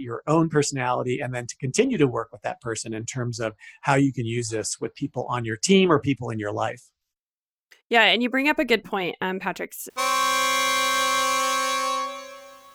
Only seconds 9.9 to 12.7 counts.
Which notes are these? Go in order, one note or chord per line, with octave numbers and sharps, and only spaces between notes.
C4 C#5